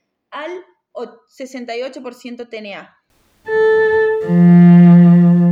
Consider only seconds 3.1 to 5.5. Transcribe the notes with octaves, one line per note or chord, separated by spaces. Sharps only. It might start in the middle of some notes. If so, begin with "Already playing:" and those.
A4
F3